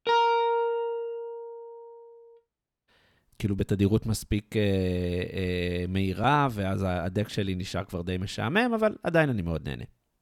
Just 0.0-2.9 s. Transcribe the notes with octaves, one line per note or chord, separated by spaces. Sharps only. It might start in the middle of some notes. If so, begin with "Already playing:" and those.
A#4 A#5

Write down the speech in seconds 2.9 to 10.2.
כאילו בתדירות מספיק אה, אה, מהירה, ואז הדק שלי נשאר כבר די משעמם, אבל עדיין אני מאוד נהנה.